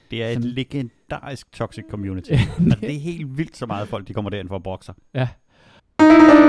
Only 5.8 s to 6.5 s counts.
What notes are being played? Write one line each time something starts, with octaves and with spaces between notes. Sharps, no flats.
D#4
E4
D#4
D4